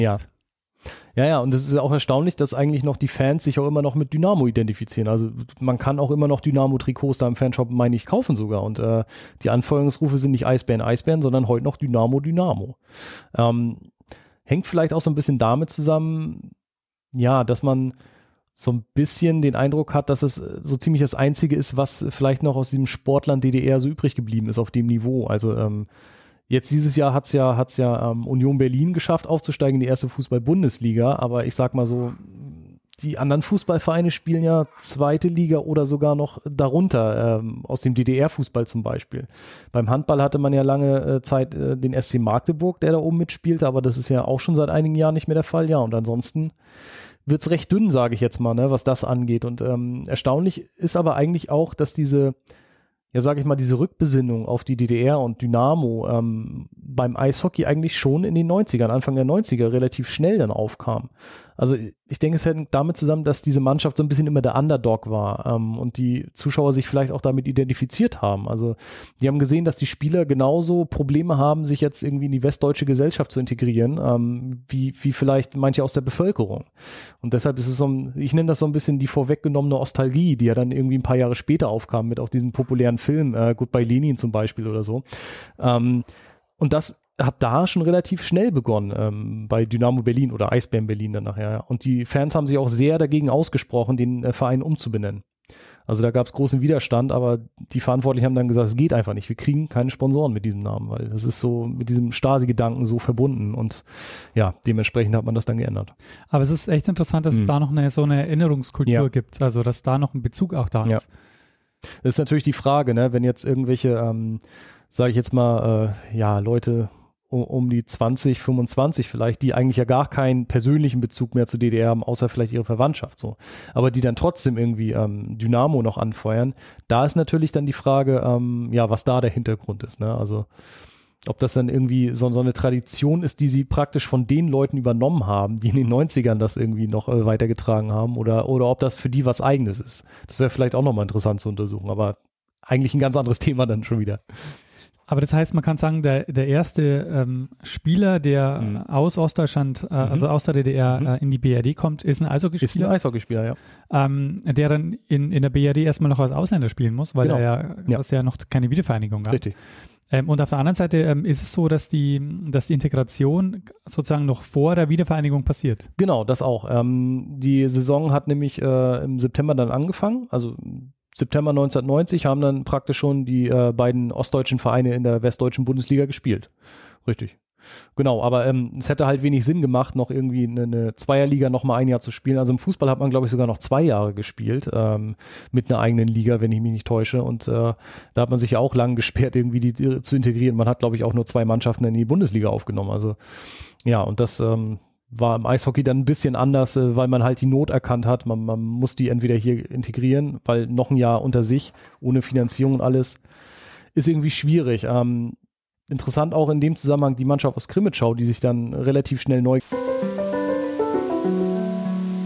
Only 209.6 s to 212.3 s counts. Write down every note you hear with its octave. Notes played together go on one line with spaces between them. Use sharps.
C4 B4
C5
G3
D5
D4 B4
C5
B4
A4
C4 F#4
E4
F#3 F#4
F#4
A3
F#3